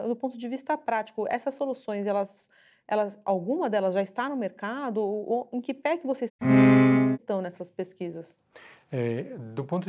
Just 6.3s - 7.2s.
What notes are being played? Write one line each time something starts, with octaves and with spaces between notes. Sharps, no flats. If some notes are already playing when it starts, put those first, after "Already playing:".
C3 G#3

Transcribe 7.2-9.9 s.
estão nessas pesquisas? É, do ponto